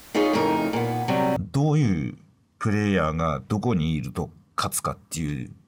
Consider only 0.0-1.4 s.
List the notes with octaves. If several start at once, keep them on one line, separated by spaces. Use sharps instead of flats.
D#4 F4 G#4 B4 C#5
F2 A2 C#3 D#4 A#4
A#2 B3
C3 F#3 G3